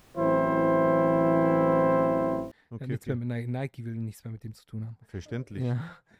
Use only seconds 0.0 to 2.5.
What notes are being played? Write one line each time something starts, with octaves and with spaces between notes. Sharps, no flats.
A1 E3 F#3 C4 E4 C5